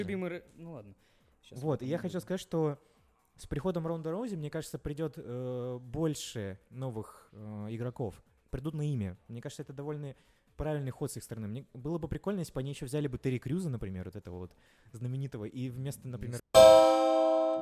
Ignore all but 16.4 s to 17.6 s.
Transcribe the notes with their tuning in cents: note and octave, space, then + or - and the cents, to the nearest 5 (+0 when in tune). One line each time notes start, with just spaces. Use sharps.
C4 +0 E4 -40 C5 +20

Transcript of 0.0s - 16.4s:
любимый... Ну ладно. Щас Вот, и я хочу сказать, что с приходом Ронда Роузи, мне кажется, придет э, больше новых э, игроков. Придут на имя. Мне кажется, это довольно правильный ход с их стороны. Мне было бы прикольно, если бы они еще взяли бы Терри Крюза, например, вот этого вот знаменитого, и вместо, например...